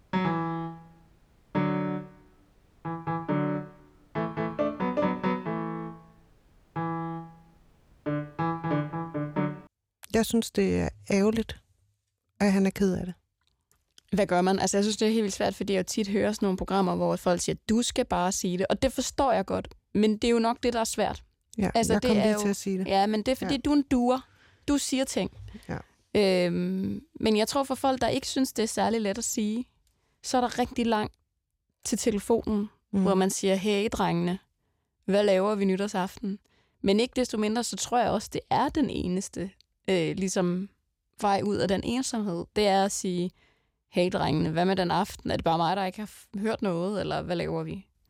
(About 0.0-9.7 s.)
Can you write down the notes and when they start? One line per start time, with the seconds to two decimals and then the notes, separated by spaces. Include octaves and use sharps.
0.13 F#3
0.25 E3
1.55 D3 F#3
2.85 E3
3.07 E3
3.29 D3 F#3
4.15 E3 A3
4.37 E3 A3
4.59 A3 D4
4.80 F#3 B3
4.97 D4
5.02 F#3 B3
5.23 F#3 B3
5.46 E3 A3
6.76 E3
8.06 D3
8.39 E3
8.64 E3
8.71 D3
8.93 E3
9.14 D3
9.36 D3 F#3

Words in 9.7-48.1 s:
Jeg synes, det er ærgerligt, at han er ked af det. Hvad gør man? Altså, jeg synes, det er helt vildt svært, fordi jeg tit hører sådan nogle programmer, hvor folk siger, du skal bare sige det. Og det forstår jeg godt, men det er jo nok det, der er svært. Ja, altså, jeg det kom er lige jo, til at sige det. Ja, men det er, fordi ja. du er en duer. Du siger ting. Ja. Øhm, men jeg tror, for folk, der ikke synes, det er særlig let at sige, så er der rigtig langt til telefonen, mm. hvor man siger, hey drengene, hvad laver vi nytårsaften? Men ikke desto mindre, så tror jeg også, det er den eneste øh, ligesom vej ud af den ensomhed. Det er at sige, hey drengene, hvad med den aften? Er det bare mig, der ikke har hørt noget, eller hvad laver vi?